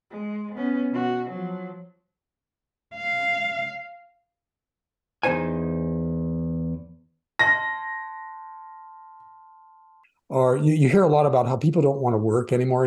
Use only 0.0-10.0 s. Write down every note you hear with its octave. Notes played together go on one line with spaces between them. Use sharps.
G#3
B3 C#4
B2 F#4
F3 F#3
F5
E2 G#2 D#4 C5 G#5
A5 C6 A#6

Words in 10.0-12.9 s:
are, you, you hear a lot about how people don't want to work anymore.